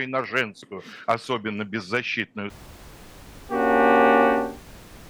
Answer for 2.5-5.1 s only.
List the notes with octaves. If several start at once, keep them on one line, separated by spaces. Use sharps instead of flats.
A#3 C#4 D4 F#4 G4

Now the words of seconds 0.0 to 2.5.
и на женскую, особенно беззащитную